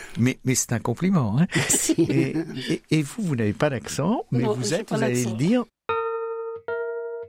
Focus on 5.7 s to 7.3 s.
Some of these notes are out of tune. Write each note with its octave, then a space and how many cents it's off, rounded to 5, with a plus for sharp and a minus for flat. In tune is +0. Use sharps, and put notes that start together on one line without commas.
A#4 -40 D#6 +0
A#4 +5 E5 +0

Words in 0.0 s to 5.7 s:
Mais, mais c'est un compliment. Hein. Merci. Et, et- et vous, vous n'avez pas d'accent, mais Non, vous êtes, vous allez le dire,